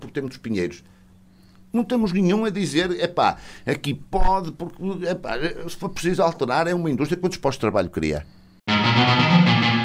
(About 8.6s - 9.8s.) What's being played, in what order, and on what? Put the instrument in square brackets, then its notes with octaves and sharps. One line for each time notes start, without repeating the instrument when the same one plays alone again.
[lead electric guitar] G#2
A#2
B2
B2
D#3
F3
A#2
A#2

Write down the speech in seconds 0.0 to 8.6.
porque tem muitos pinheiros. Não temos nenhum a dizer, é pá, aqui pode, porque epá, se for preciso alterar, é uma indústria. Quantos postos de trabalho cria?